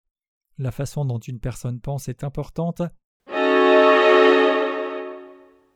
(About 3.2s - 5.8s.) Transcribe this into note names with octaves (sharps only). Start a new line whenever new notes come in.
C#4 D#4 F#4 A4 C#5 D#5